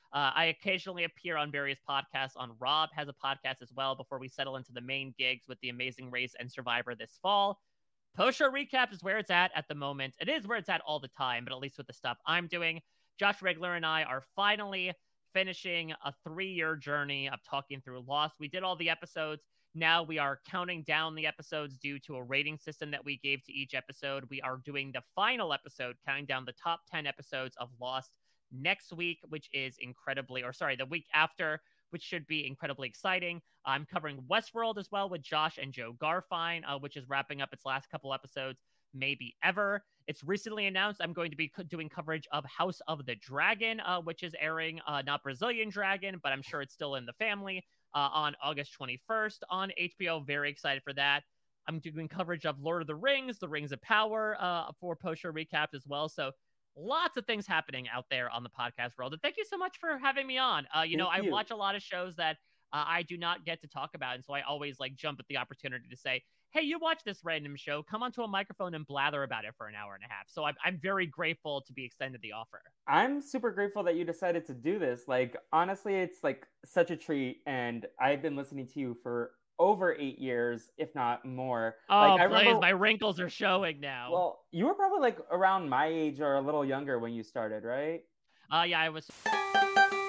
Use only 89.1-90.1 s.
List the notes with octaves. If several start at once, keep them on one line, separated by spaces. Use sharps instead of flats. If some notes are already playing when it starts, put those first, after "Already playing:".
A5
G4 G#5
G5
G4
G5
G4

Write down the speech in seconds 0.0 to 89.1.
Uh, I occasionally appear on various podcasts. On Rob has a podcast as well. Before we settle into the main gigs with the Amazing Race and Survivor this fall. Post show recap is where it's at at the moment. It is where it's at all the time, but at least with the stuff I'm doing. Josh Wigler and I are finally finishing a three year journey of talking through Lost. We did all the episodes. Now we are counting down the episodes due to a rating system that we gave to each episode. We are doing the final episode, counting down the top 10 episodes of Lost next week, which is incredibly, or sorry, the week after, which should be incredibly exciting. I'm covering Westworld as well with Josh and Joe Garfine, uh, which is wrapping up its last couple episodes maybe ever. It's recently announced I'm going to be doing coverage of House of the Dragon, uh, which is airing, uh, not Brazilian Dragon, but I'm sure it's still in the family uh, on August 21st on HBO. Very excited for that. I'm doing coverage of Lord of the Rings, The Rings of Power uh, for post show recaps as well. So lots of things happening out there on the podcast world. And thank you so much for having me on. Uh, you know, you. I watch a lot of shows that uh, I do not get to talk about. And so I always like jump at the opportunity to say, hey, you watch this random show, come onto a microphone and blather about it for an hour and a half. So I'm, I'm very grateful to be extended the offer. I'm super grateful that you decided to do this. Like, honestly, it's like such a treat. And I've been listening to you for over eight years, if not more. Oh, like, I please, remember, my wrinkles are showing now. Well, you were probably like around my age or a little younger when you started, right? Uh, yeah, I was.